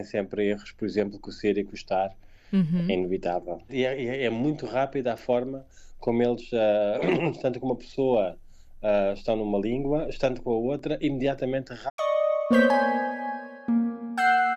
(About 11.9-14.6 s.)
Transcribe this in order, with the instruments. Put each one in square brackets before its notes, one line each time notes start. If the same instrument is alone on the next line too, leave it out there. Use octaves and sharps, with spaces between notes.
[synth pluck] D5 D#5 C#6
A#3 B3 C5 C#5 G6 B6
G#5
A#3
F#5 E6 F#6 G6 C7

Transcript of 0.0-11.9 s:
sempre erros, por exemplo, com o ser e com o estar, Uhum. é inevitável. E é, é- muito rápida a forma como eles, ah, tanto como uma pessoa estão numa língua, estando com a outra, imediatamente,